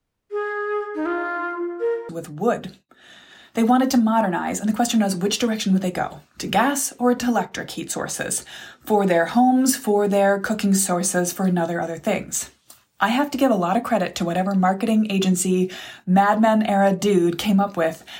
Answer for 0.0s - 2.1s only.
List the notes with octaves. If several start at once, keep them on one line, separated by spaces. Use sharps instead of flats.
G#4
D#4
F4
A#4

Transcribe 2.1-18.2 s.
with wood. They wanted to modernize, and the question was which direction would they go? To gas or to electric heat sources? For their homes, for their cooking sources, for another other things. I have to give a lot of credit to whatever marketing agency Mad Men era dude came up with.